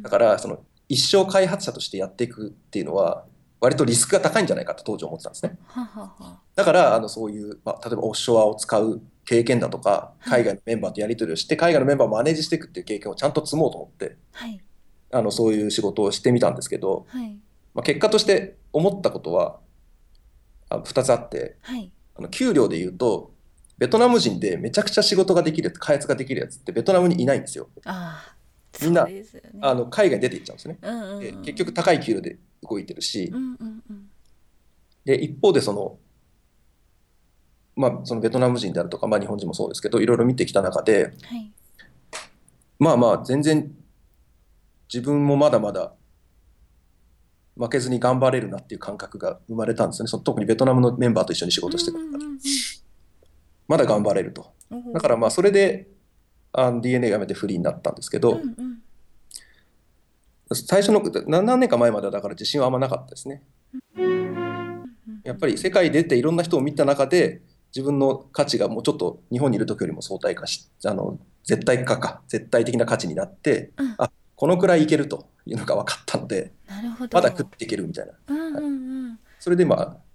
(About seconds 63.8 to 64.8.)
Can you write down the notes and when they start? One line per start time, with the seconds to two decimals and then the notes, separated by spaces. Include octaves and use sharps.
63.97 A2 F3 A#3 C#4 F#4
64.33 F4